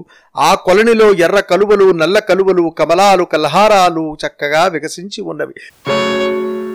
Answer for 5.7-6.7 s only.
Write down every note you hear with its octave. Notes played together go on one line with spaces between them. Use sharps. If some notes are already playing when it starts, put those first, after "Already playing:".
C#3 F#3 A3 C#5